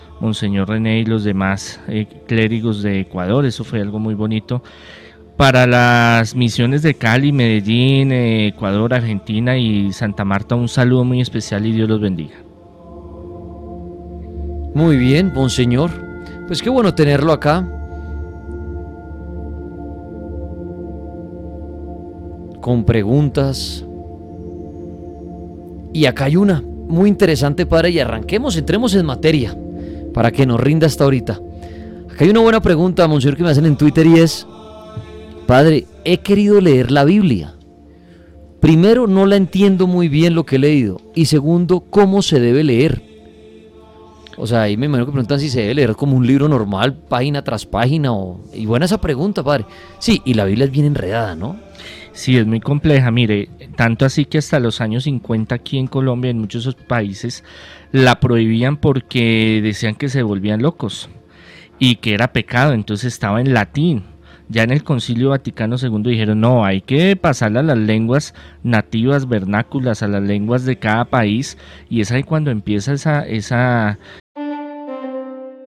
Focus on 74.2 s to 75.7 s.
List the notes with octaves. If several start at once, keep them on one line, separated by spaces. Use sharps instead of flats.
D4
C4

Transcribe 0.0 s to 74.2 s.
Monseñor René y los demás eh, clérigos de Ecuador. Eso fue algo muy bonito para las misiones de Cali, Medellín, Ecuador, Argentina y Santa Marta, un saludo muy especial y Dios los bendiga. Muy bien, Monseñor. Pues qué bueno tenerlo acá. Con preguntas. Y acá hay una muy interesante, padre, y arranquemos, entremos en materia, para que nos rinda hasta ahorita. Acá hay una buena pregunta, Monseñor, que me hacen en Twitter y es, Padre, he querido leer la Biblia. Primero, no la entiendo muy bien lo que he leído. Y segundo, ¿cómo se debe leer? O sea, ahí me imagino que preguntan si se debe leer como un libro normal, página tras página. O... Y buena esa pregunta, padre. Sí, y la Biblia es bien enredada, ¿no? Sí, es muy compleja. Mire, tanto así que hasta los años 50 aquí en Colombia, en muchos países, la prohibían porque decían que se volvían locos y que era pecado, entonces estaba en latín. Ya en el Concilio Vaticano II dijeron, no, hay que pasarla a las lenguas nativas, vernáculas, a las lenguas de cada país, y es ahí cuando empieza esa, esa,